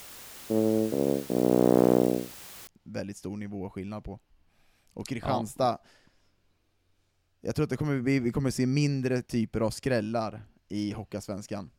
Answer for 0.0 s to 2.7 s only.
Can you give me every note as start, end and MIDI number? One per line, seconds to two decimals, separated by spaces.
0.50 0.86 45
0.92 1.17 37
1.30 2.20 35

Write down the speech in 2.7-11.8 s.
väldigt stor nivå och skillnad på. Och Kristianstad, jag tror att det kommer bli, vi kommer se mindre typer av skrällar i Hockeyallsvenskan.